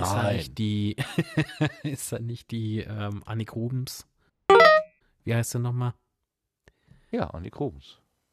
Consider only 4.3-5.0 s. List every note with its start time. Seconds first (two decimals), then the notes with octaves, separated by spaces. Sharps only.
4.50 G4
4.55 A#4
4.60 E5
4.65 D#5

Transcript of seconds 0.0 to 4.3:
Ist da nicht die, ist da nicht die ähm, Annik Rubens?